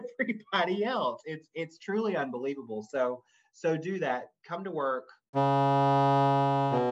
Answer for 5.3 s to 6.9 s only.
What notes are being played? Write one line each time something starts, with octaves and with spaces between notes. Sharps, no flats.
C#3
B2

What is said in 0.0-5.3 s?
everybody else. It's it's truly unbelievable. So so do that. Come to work,